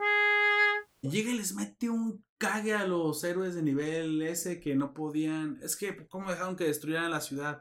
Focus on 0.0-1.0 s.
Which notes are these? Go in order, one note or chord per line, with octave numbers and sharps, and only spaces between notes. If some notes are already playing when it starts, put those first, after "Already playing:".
G#4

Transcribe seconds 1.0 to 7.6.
Y llega y les mete un cague a los héroes de nivel S que no podían. Es que, ¿cómo dejaron que destruyeran la ciudad?